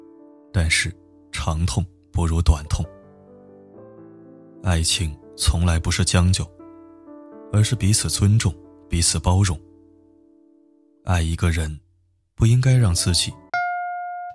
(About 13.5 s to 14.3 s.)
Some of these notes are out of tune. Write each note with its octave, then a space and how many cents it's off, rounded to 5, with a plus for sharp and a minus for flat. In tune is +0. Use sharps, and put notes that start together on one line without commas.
F5 +30